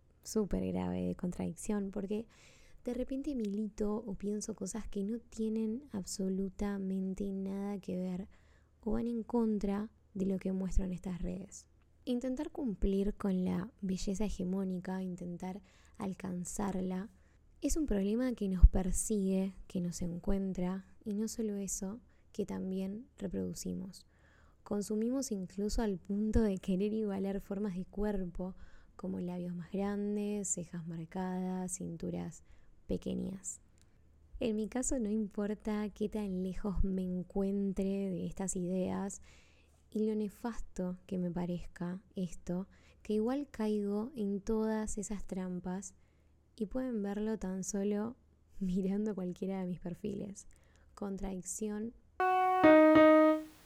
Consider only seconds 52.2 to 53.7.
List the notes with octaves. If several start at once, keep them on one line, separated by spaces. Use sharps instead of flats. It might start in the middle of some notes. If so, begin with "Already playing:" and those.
Already playing: F#4
D#4
D#4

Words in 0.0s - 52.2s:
súper grave de contradicción, porque de repente milito o pienso cosas que no tienen absolutamente nada que ver o van en contra de lo que muestran estas redes. Intentar cumplir con la belleza hegemónica, intentar alcanzarla, es un problema que nos persigue, que nos encuentra y no solo eso, que también reproducimos. Consumimos incluso al punto de querer igualar formas de cuerpo como labios más grandes, cejas marcadas, cinturas pequeñas. En mi caso no importa qué tan lejos me encuentre de estas ideas, y lo nefasto que me parezca esto, que igual caigo en todas esas trampas y pueden verlo tan solo mirando cualquiera de mis perfiles. Contradicción